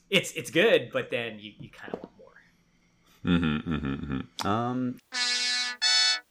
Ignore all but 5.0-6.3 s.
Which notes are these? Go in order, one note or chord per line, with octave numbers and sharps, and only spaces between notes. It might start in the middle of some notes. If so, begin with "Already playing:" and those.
A3 B3
D#4 B4 E5 F#5 A5